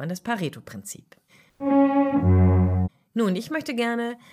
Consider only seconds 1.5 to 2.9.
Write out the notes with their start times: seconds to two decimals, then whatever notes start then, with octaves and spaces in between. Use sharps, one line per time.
1.64 C#4
2.20 F#2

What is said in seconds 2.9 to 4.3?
Nun, ich möchte gerne